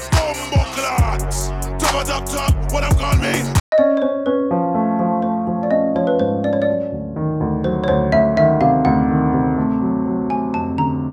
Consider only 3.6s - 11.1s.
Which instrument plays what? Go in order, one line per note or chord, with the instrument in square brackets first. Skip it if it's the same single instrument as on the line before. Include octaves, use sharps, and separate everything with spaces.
[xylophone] D#5
[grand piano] C#4 [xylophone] D5
[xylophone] C#5
[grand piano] C#4 [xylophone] C5
[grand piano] C#4 [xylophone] B4
[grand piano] F3
A3
F3
[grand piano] A3 [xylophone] C5
[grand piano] F3
[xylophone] D5
[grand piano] C#4 [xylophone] D#5
[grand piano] F3 [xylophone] C#5
[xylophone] B4
[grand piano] G#2 [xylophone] C5
[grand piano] C#4 [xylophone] D5
[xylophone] C#5
D5
[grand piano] F#3
D2
D#3
D2
[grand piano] F#3 [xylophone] C5
[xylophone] C#5
[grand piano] D2 [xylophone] C5
[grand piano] D2 [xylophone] E5
[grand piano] D#3 [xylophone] E5
[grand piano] C3 [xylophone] F5
[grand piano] D2 [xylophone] F#5
[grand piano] D#3
C3
A3
F#3
F#3
[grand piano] A3 [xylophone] G#5
[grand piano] F2 [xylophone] A5
[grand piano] D3 [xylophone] A#5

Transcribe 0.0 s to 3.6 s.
Bumbo clots. Top of top top, what them call me?